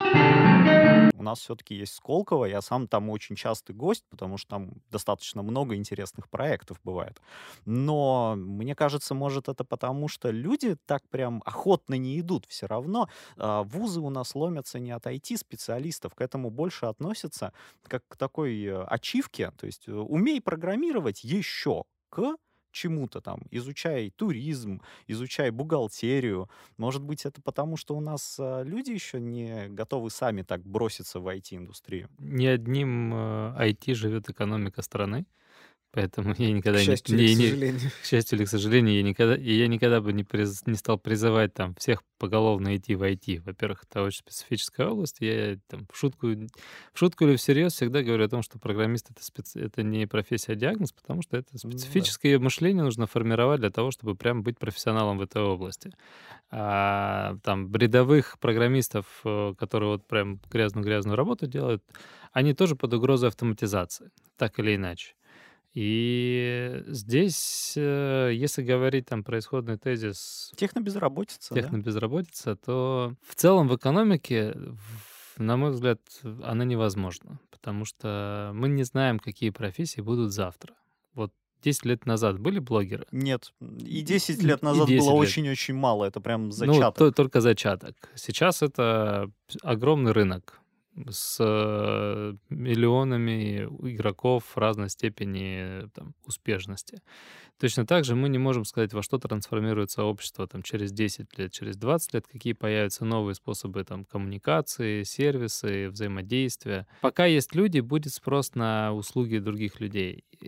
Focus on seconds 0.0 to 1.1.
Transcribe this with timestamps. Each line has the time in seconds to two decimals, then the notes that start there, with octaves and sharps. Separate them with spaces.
0.01 F#4 G4
0.13 C3 D#3 D4 G4 A4
0.44 F#3 G#3 C4
0.65 D#4 D#5
0.83 D3 A3 D#4